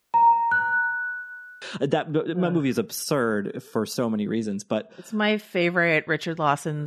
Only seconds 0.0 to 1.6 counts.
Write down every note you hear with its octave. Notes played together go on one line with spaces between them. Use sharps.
A#5
F#6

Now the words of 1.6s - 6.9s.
that that movie is absurd for so many reasons but it's my favorite richard lawson